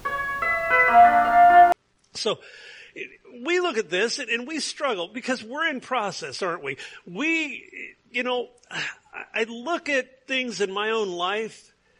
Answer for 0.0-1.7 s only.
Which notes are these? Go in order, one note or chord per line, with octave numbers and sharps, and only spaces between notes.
C#5
E5
B4
A#3
D4
F5
F4